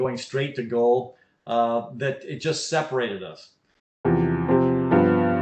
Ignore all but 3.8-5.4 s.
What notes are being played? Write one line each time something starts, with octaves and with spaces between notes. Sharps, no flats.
E2 C3 F3
C3 F3 C4
G2 F3 B3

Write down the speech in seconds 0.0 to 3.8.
going straight to goal uh, that it just separated us.